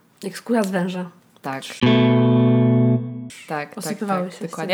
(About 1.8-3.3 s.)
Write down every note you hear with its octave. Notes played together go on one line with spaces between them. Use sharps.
B2 A3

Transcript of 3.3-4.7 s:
tak, tak, tak, się dokładnie.